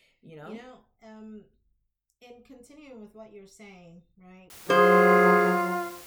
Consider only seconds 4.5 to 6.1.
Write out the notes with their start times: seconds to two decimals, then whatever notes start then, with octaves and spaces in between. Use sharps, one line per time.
4.70 F#3 F4 G#4 C5